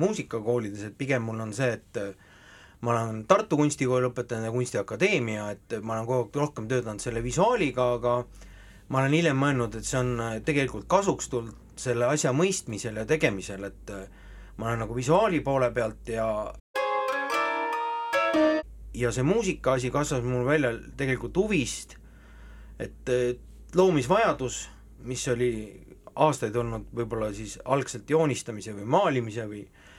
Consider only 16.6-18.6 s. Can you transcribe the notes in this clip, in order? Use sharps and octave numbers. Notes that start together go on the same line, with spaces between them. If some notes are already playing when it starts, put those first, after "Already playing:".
G#4 C5 C#5
C4 C#4
D4 E4 A#4 D6
D#6
E4 C#5
D#4 D5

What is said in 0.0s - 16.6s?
muusikakoolides, et pigem mul on see, et äh, ma olen Tartu Kunstikooli lõpetanud ja Kunstiakadeemia, et ma olen kogu aeg rohkem töötanud selle visuaaliga, aga ma olen hiljem mõelnud, et see on äh, tegelikult kasuks tulnud selle asja mõistmisel ja tegemisel, et ma olen nagu visuaali poole pealt ja,